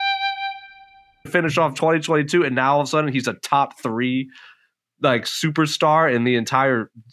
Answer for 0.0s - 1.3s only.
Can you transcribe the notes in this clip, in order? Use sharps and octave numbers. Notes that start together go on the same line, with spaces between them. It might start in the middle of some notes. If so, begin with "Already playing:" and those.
Already playing: G5